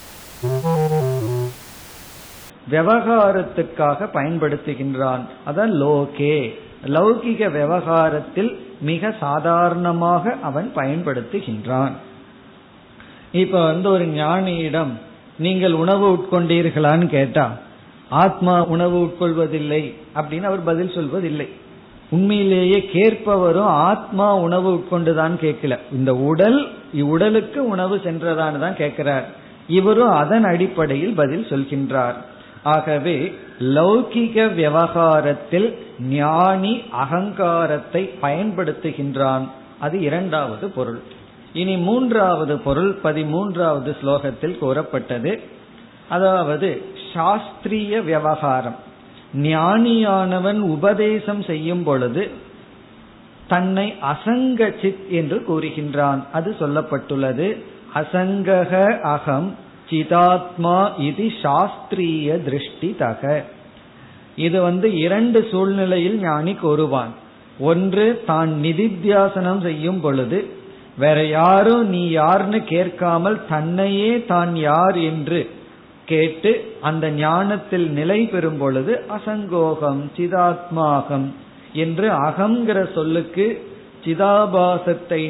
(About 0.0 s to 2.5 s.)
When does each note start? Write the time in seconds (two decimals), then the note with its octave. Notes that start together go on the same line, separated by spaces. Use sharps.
0.43 B2
0.49 C3
0.63 E3
0.75 D#3
0.89 D#3
1.01 C3
1.21 A2
1.28 B2